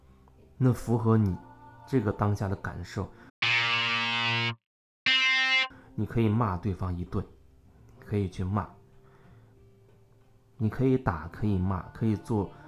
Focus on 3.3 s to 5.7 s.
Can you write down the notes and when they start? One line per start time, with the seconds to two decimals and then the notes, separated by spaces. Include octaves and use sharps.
3.43 A#2
5.07 C4